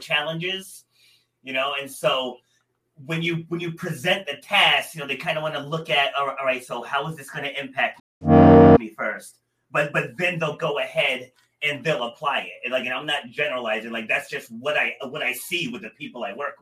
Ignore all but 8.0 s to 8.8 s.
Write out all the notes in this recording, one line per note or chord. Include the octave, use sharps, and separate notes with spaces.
F#2 D#3 A#3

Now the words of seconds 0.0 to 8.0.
challenges. You know, and so when you when you present the task, you know, they kind of want to look at all right, so how is this going to impact